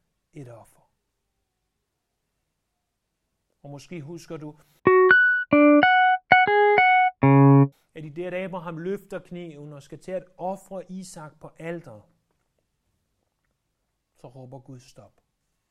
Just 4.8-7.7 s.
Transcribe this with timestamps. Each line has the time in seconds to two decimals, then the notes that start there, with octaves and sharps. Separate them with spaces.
4.87 F#4
5.11 F#6
5.53 D4
5.83 F#5
6.32 F#5
6.47 G#4
6.78 F#5
7.23 C#3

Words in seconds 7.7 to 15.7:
at i det, at Abraham løfter kniven og skal til at ofre Isak på alteret, så råber Gud stop.